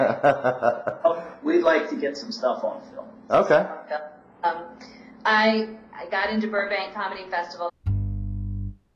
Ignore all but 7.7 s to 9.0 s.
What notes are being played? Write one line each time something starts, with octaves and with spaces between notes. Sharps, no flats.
G1 G2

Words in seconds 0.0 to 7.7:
oh, we'd like to get some stuff on film okay. Um, I I got into Burbank Comedy Festival.